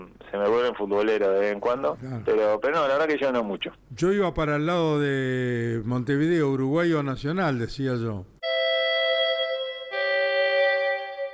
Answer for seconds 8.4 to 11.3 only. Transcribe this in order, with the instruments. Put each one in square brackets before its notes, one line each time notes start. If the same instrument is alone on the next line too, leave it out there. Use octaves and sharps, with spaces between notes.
[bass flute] C5 [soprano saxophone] E5
[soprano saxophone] G4 [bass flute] C#5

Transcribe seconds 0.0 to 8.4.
se me vuelve futbolero de vez en cuando, Claro. pero pero no, la verdad que yo no mucho. Yo iba para el lado de Montevideo, Uruguayo Nacional, decía yo.